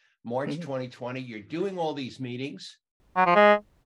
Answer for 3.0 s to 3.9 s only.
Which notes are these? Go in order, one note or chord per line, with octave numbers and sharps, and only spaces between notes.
F#3
F3
G#3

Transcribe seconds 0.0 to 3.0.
March mm-hmm. 2020. You're doing all these meetings.